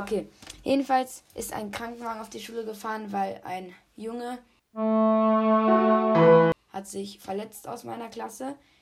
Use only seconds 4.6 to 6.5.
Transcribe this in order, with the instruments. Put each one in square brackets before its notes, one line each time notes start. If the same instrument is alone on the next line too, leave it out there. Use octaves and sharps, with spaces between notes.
[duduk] A3
[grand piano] F#4
E3 B4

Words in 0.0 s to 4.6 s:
Ja, okay. Jedenfalls ist ein Krankenwagen auf die Schule gefahren, weil ein Junge